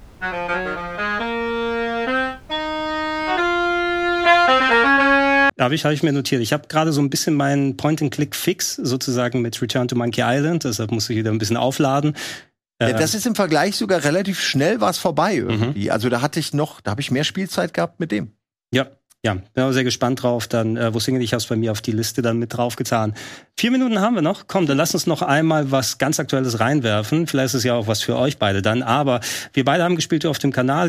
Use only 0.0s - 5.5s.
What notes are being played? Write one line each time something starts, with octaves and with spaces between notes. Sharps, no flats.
F#3
F3
F3
F#3
D#3
F3
G#3
A#3
C4
D#4
F#4
F4
F4
C4
C4
A#3
C#4
C#4